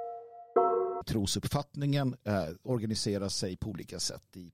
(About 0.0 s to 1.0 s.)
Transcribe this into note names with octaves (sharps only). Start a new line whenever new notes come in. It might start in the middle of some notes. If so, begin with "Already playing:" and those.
Already playing: A#4 F5
F#4 A#4 F5 A#5 C#6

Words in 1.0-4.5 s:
trosuppfattningen, eh, organiserar sig på olika sätt i